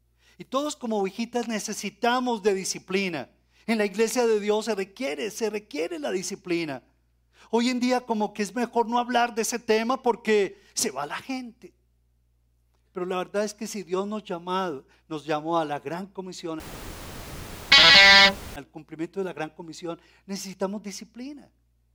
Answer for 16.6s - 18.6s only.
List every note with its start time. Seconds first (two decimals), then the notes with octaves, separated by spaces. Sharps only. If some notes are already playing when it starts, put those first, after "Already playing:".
17.72 C#4
17.78 D#3
17.83 E3
17.89 C#4
17.94 G3